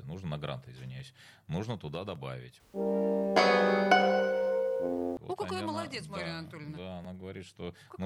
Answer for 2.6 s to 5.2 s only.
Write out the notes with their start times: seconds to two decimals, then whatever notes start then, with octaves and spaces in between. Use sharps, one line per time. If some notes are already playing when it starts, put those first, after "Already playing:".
2.76 G3 C#4 E4 A#4
3.36 D#2 G#2 F#3 B3 G#4
3.91 A#4 C5 F#5
4.81 F2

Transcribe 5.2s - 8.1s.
Ну, какая она- молодец, да, Марина Анатольевна. Да, она говорит, что Какой?